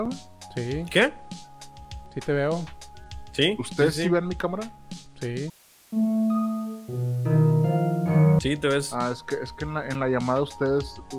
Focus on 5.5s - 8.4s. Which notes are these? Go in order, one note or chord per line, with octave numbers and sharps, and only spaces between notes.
A3
D#6
B2
D#3 E4
F3 F5
F#2 D#3 F#3 C#7